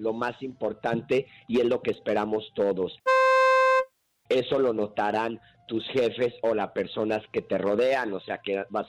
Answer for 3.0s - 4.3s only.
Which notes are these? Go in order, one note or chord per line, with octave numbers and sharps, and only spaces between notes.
C5